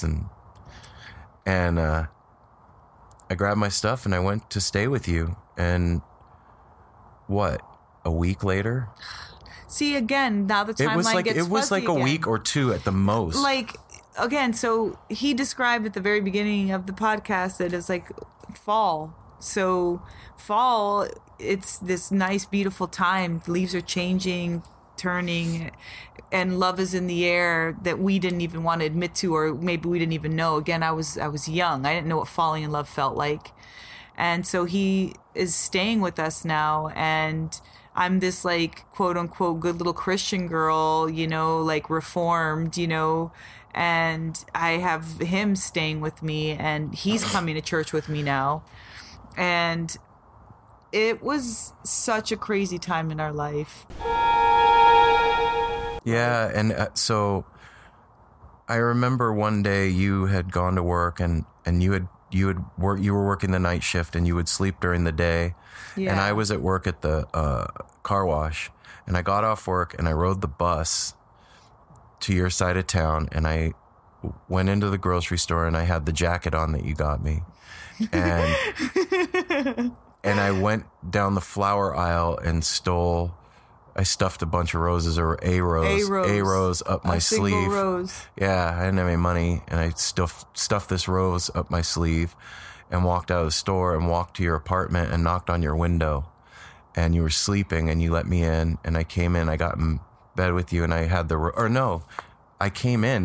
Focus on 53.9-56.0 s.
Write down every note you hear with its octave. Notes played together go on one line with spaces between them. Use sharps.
A#4 G#5